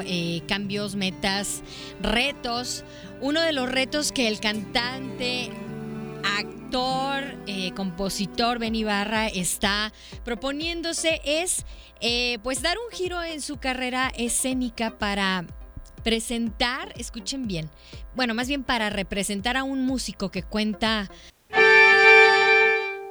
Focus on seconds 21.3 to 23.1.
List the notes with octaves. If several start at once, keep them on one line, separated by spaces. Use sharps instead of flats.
G4 A4 G5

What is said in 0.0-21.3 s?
eh, cambios, metas, retos, uno de los retos que el cantante, actor, eh, compositor Ben Ibarra está proponiéndose es eh, pues dar un giro en su carrera escénica para presentar, escuchen bien, bueno, más bien para representar a un músico que cuenta